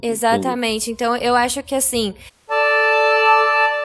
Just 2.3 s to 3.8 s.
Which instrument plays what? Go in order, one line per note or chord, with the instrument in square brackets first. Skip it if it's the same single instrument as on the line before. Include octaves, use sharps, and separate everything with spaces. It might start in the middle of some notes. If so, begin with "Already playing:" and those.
[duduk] A4 [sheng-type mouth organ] D5 A5